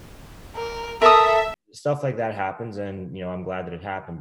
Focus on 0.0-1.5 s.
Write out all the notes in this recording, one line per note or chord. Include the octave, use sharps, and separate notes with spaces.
A#4
A4 A#4 E5 A5 D#6